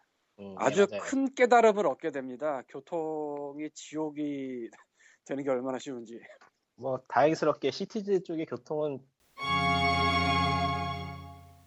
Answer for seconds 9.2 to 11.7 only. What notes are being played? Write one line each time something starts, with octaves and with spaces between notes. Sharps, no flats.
F2 C#3 G#4 F5 C#6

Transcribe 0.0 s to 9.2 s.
음, 네, 아주 맞아요. 큰 깨달음을 얻게 됩니다. 교통이 지옥이 되는 게 얼마나 쉬운지. 뭐, 다행스럽게 시티즈 쪽의 교통은